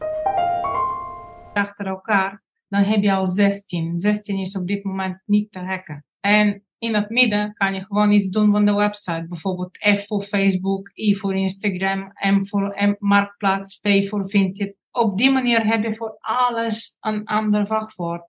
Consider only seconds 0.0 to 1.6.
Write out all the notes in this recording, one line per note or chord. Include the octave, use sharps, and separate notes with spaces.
D#5
G5
F5
C#6
C6